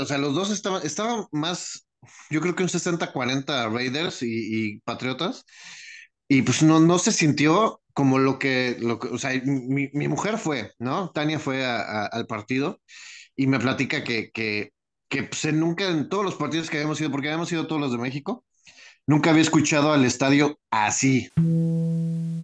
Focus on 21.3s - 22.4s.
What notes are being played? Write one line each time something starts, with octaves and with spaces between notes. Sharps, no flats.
E3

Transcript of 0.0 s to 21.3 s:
O sea, los dos estaban, estaban más, yo creo que un 60-40 Raiders y, y Patriotas. Y pues no, no se sintió como lo que, lo que, o sea, mi, mi mujer fue, ¿no? Tania fue a- a- al partido y me platica que, que, que pues, nunca en todos los partidos que habíamos ido, porque habíamos ido todos los de México, nunca había escuchado al estadio así.